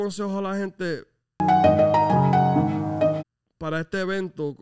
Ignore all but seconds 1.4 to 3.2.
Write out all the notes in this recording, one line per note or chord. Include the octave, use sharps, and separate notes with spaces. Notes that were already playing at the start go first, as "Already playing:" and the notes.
Already playing: F#2 D#3 G#5
F#5
G#2 D#3 D#5
D#5
A#5
F#2 C#3 G#5
F#5
G#2 D#3
D#3 D#5